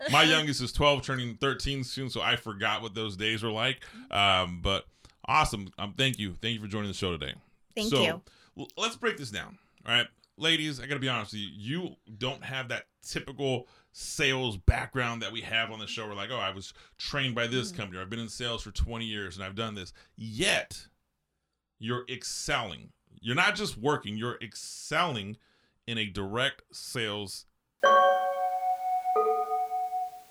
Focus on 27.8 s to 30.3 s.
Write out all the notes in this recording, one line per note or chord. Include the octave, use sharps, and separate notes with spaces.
C#5 F#5 C#6
A4